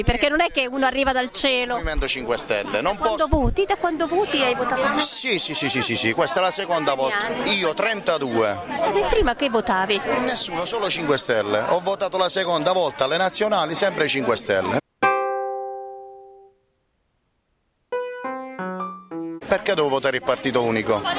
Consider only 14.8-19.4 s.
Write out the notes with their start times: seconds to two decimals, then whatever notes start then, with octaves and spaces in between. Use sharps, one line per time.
15.03 G4 C5 G5
17.92 B4
18.24 C4
18.59 F#3
18.80 D6
19.11 E3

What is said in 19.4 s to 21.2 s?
Perché devo votare il partito unico?